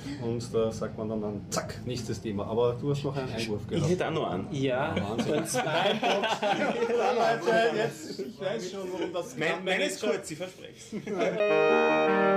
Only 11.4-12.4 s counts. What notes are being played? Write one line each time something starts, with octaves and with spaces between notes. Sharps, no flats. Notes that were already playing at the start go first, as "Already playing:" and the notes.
Already playing: G#3 D#5
D#3
D#2
D#3
G3